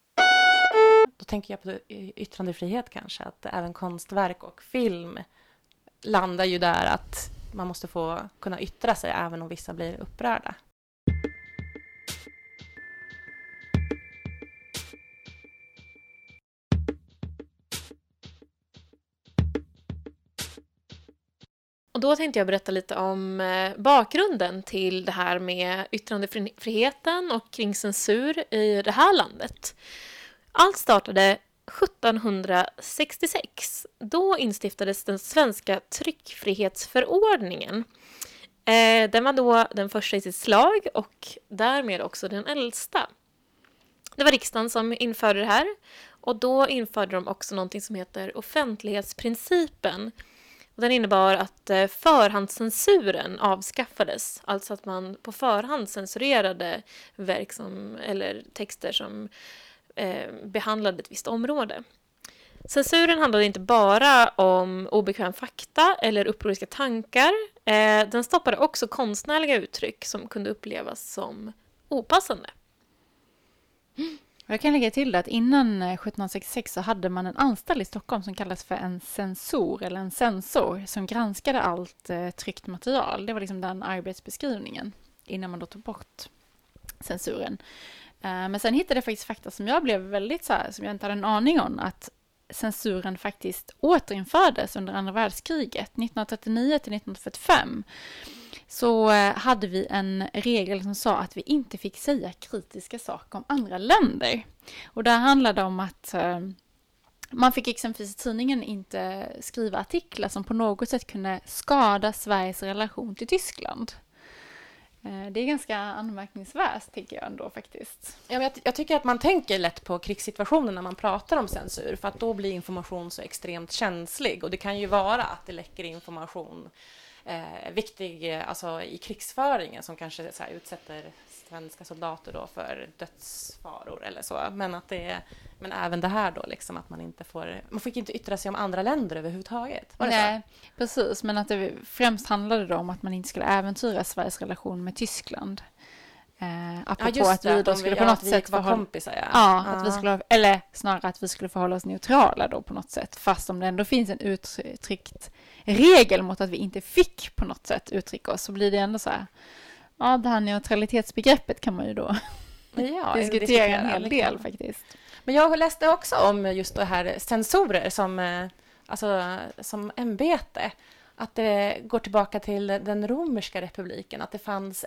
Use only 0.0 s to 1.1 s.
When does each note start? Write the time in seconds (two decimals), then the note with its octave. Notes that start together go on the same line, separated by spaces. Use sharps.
0.18 F#5
0.74 A4